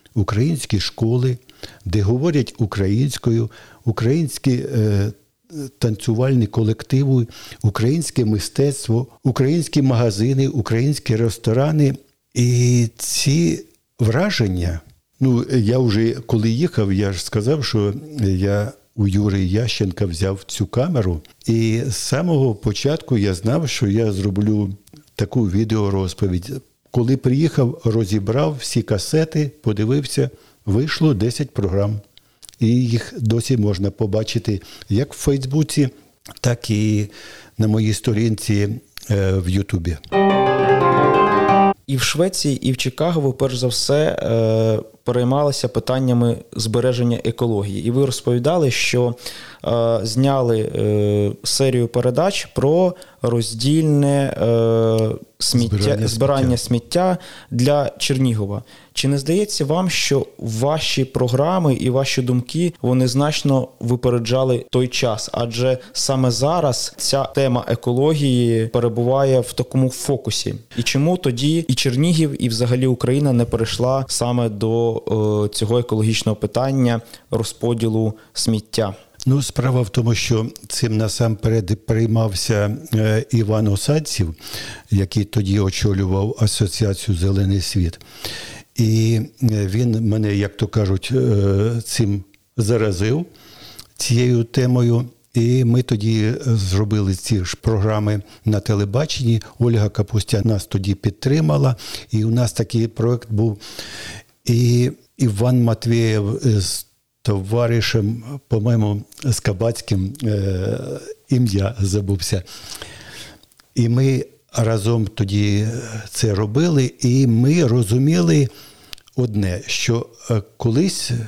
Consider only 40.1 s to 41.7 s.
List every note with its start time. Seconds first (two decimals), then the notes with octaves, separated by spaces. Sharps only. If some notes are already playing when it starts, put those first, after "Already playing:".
40.12 G3 D#5
40.30 C3 D5
40.46 D4 G#4
40.59 C3 G4
40.69 G#4
40.80 F3 F4
40.92 F4
40.97 D3
41.03 G4
41.14 G#3 C5
41.26 G#4
41.32 D#4
41.37 G4
41.48 G3 G4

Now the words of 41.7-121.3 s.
І в Швеції, і в Чикаго ви перш за все е, переймалися питаннями збереження екології. І ви розповідали, що зняли е, серію передач про роздільне е, сміття, збирання, збирання сміття для Чернігова. Чи не здається вам, що ваші програми і ваші думки вони значно випереджали той час? Адже саме зараз ця тема екології перебуває в такому фокусі. І чому тоді і Чернігів, і взагалі Україна не перейшла саме до е, цього екологічного питання розподілу сміття? Ну, справа в тому, що цим насамперед приймався е, Іван Осадців, який тоді очолював Асоціацію Зелений світ. І е, він мене, як то кажуть, е, цим заразив цією темою. І ми тоді зробили ці ж програми на телебаченні. Ольга Капустя нас тоді підтримала, і у нас такий проект був. І Іван Матвієв з товаришем, по-моєму, з Кабацьким е, ім'я забувся. І ми разом тоді це робили, і ми розуміли одне, що е, колись